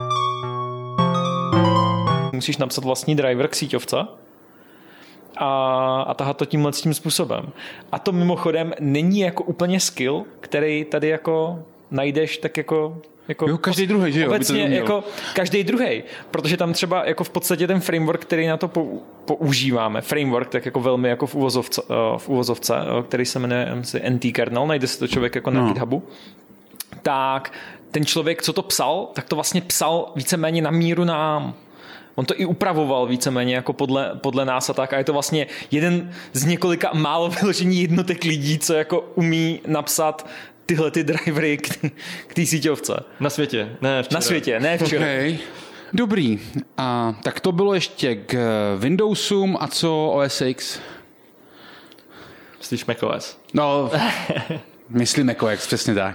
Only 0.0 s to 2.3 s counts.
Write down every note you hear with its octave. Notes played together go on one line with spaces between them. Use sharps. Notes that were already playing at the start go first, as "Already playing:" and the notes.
Already playing: B2 D6
D6
C#6
B2
C3 F3 C#6
D#6
D6
A2 F3 C6
B5
C6
C3 E3 C#6